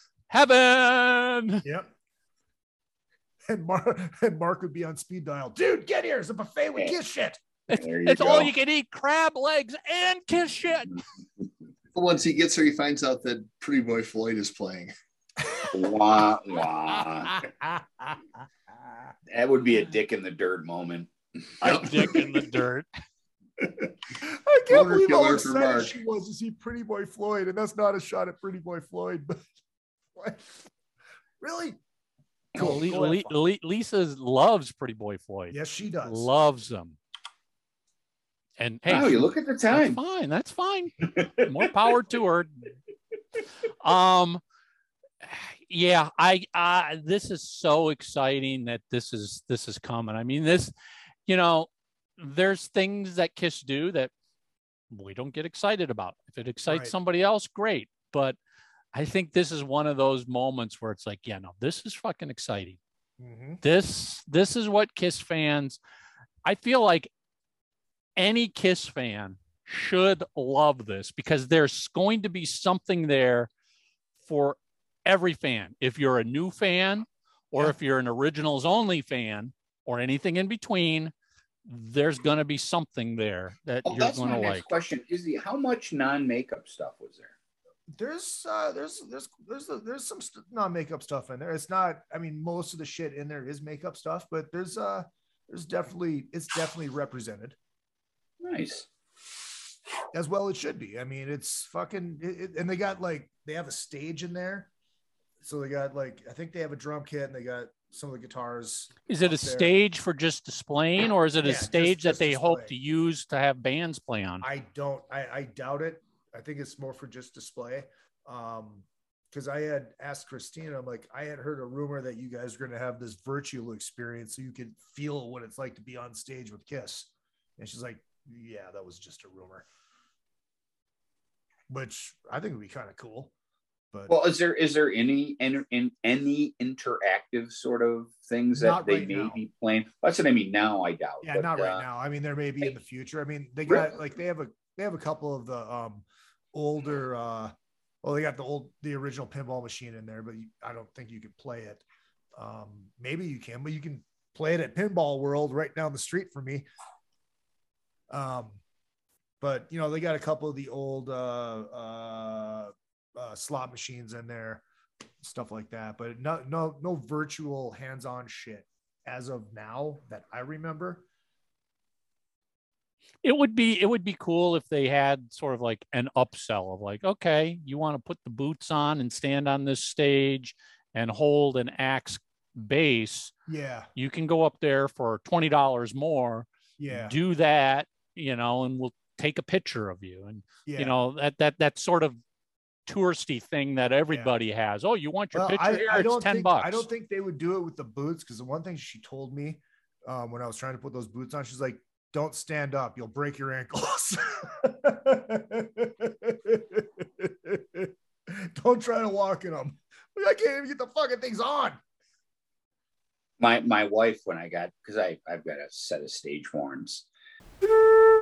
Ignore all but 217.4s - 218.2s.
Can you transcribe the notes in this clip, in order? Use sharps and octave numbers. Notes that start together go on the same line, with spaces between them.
G4
A4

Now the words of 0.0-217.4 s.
heaven! Yep. And Mark and Mark would be on speed dial. Dude, get here. It's a buffet with kiss shit. There you It's all you can eat: crab legs and kiss shit. Once he gets there, he finds out that Pretty Boy Floyd is playing. Wah, wah. That would be a dick in the dirt moment. A dick in the dirt. I can't Motor believe how excited she was to see Pretty Boy Floyd. And that's not a shot at Pretty Boy Floyd, but what? really? Cool. Le- Le- Le- Lisa loves Pretty Boy Floyd. Yes, she does. Loves them. And hey, oh, you look at the That's time. fine. That's fine. More power to her. Um, yeah, I, I, this is so exciting that this is, this is coming. I mean, this, you know, there's things that Kiss do that we don't get excited about. If it excites Right. somebody else, great. But I think this is one of those moments where it's like, yeah, no, this is fucking exciting Mhm. this this is what kiss fans i feel like any kiss fan should love this because there's going to be something there for every fan if you're a new fan or Yeah. if you're an originals only fan or anything in between there's going to be something there that Oh, you're that's going to like question. Is the how much non-makeup stuff was there? There's uh there's there's there's there's some st- non-makeup stuff in there. It's not, I mean, most of the shit in there is makeup stuff, but there's uh there's definitely it's definitely represented. Nice. as well it should be. I mean, it's fucking, it, it- and they got like they have a stage in there, so they got like I think they have a drum kit and they got some of the guitars. is it a there. stage for just displaying or is it Yeah, a stage just that they hope to use to have bands play on I don't, I, I doubt it. I think it's more for just display. Um, because I had asked Christina, I'm like, I had heard a rumor that you guys are going to have this virtual experience so you can feel what it's like to be on stage with Kiss. And she's like, Yeah, that was just a rumor. Which I think would be kind of cool. But Well, is there is there any in, in any interactive sort of things that they right may now. be playing? That's what I mean. Now I doubt. Yeah, but, not right uh, now. I mean, there may be in the future. I mean, they Really? got like they have a they have a couple of the um older uh well they got the old the original pinball machine in there, but you, I don't think you could play it. Um maybe you can, but you can play it at Pinball World right down the street from me. Um but you know, they got a couple of the old uh uh, uh slot machines in there, stuff like that, but no no no virtual hands-on shit as of now that I remember. it would be it would be cool if they had sort of like an upsell of like okay you want to put the boots on and stand on this stage and hold an axe base. Yeah, you can go up there for $20 more yeah, do that you know and we'll take a picture of you and yeah. you know that that that sort of touristy thing that everybody has. Oh, you want your Well, picture I, here? I it's don't ten think, bucks. I don't think they would do it with the boots because the one thing she told me um, when I was trying to put those boots on, she's like, "Don't stand up; you'll break your ankles." don't try to walk in them. I can't even get the fucking things on. My my wife, when I got because I I've got a set of stage horns.